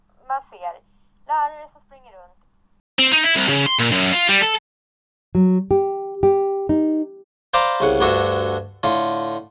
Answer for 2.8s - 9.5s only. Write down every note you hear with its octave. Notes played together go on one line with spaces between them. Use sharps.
C4
D#4
E4
C2
C#3
C6
A#2
F#2
F4
G3
A4
F#3
G4
G4
D#4
C5 D5 F5 A#5 B5 D6
C2 C#3 F#5
D2 G2 D3 D4 F#4 A4
A2 D3 F4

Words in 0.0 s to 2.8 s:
man ser lärare som springer runt,